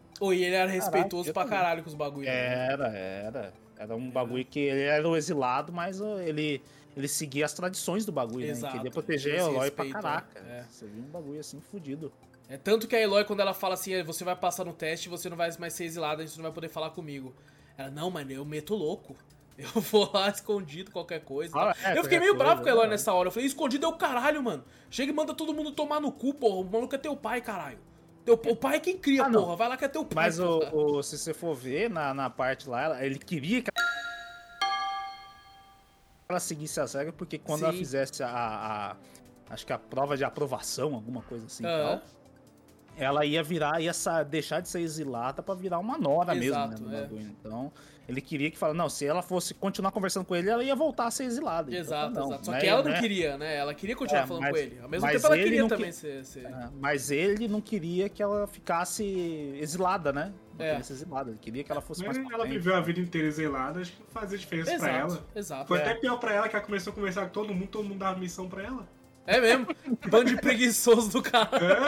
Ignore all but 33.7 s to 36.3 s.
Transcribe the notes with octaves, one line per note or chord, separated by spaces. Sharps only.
F5 F6 G#6
G5 D6 G#6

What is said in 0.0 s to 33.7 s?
Oi, ele era respeitoso eu pra também. caralho com os bagulhos. né? Era, era. Era um bagulho que ele era o exilado, mas ele, ele seguia as tradições do bagulho, Exato. né? Ele queria proteger a Eloy pra respeito, caraca. é. Você viu um bagulho assim, fudido. É tanto que a Eloy, quando ela fala assim, "Eh, você vai passar no teste, você não vai mais ser exilada, você não vai poder falar comigo. Ela, não, mas eu meto louco. Eu vou lá escondido, qualquer coisa. Ah, é, eu fiquei meio bravo coisa, com a Eloy é. nessa hora. Eu falei, escondido é o caralho, mano. Chega e manda todo mundo tomar no cu, porra. O maluco é teu pai, caralho. Teu, o pai é quem cria, Ah, porra. Vai lá que é teu pai. Mas o, o- se você for ver na, na parte lá, ela- ele queria que